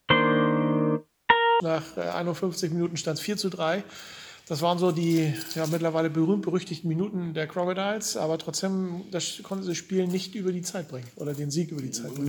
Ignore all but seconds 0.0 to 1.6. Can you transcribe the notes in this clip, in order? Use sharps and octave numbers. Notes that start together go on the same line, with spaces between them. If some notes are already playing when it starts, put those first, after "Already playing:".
D#3 A#3 D4 C5 C6
A#4 A#5